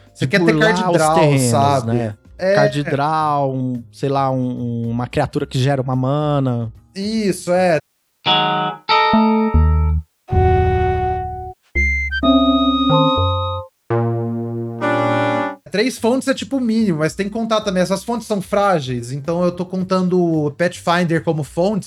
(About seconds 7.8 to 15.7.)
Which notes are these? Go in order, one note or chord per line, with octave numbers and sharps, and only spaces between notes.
D#3 F#3 G#3
A4 A#4 D#5
A3
D#2
D1 F2 F3 F#4
C#2 C7
G6
C4 C#4 E5 D#6
D#3 C5 A5 C6
F#2
A#2
G3 C#4 D4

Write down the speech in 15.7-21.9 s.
Três fontes é tipo o mínimo, mas tem que contar também. Essas fontes são frágeis, então eu tô contando o Pathfinder como fonte.